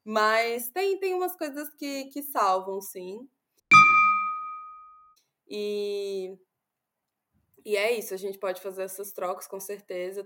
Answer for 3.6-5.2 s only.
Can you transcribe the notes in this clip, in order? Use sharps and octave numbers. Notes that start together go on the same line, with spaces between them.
D#6 D7